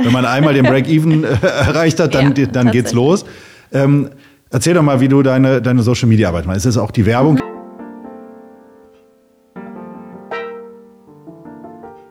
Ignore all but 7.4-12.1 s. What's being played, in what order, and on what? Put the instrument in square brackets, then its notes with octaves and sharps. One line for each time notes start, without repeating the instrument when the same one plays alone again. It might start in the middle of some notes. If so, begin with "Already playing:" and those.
Already playing: [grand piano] G3 A#3 [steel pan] F4 A4 E5 A#5
[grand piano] A3 C4
A#3 D4
A3 C4
G3 A#3
A#3
F3 A3
A3 C4
G3 A#3
[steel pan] A#4 E5 G5 A#5
[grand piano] D3
E3
A#3 D4
F4 A4
G4 A#4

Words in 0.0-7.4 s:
Wenn man einmal den Break-Even äh, erreicht hat, dann, ja, dann geht's los. Ähm, Erzähl doch mal, wie du deine, deine Social Media Arbeit machst. Ist das auch die Werbung mhm.